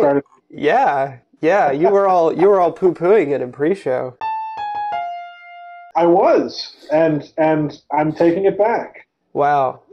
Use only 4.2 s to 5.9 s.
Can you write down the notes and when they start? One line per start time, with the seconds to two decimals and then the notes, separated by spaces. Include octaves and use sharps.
4.21 A5
4.57 G#5
4.75 G#5
4.92 F5